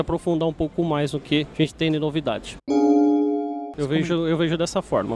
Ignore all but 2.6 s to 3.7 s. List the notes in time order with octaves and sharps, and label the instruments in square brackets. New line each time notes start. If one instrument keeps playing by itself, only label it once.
[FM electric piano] C#4 D4 G#4 F5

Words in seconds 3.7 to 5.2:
Eu vejo, eu vejo dessa forma.